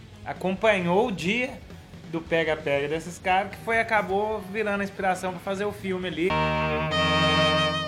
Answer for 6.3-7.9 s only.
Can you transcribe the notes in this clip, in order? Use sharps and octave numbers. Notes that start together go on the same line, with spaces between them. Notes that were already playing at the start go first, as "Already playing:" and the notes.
Already playing: D#2 D#3 A#4
F2 D#3 D#5